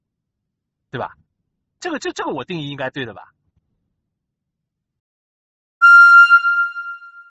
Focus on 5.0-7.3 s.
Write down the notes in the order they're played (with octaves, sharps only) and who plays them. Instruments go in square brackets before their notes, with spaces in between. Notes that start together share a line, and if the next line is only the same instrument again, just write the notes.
[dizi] F6